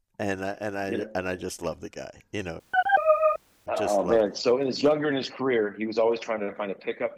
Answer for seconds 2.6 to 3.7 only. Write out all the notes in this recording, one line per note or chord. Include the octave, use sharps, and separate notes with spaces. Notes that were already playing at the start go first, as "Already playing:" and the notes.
F#5
G5
D#5